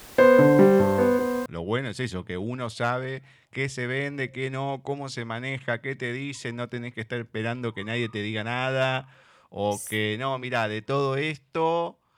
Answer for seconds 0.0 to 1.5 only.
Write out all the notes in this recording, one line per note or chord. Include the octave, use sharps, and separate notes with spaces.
B3 C5
D3
G3
G2
B3
B3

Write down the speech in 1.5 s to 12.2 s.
Lo bueno es eso, que uno sabe qué se vende, qué no, cómo se maneja, qué te dicen, no tenés que estar esperando que nadie te diga nada, o que no, mira, de todo esto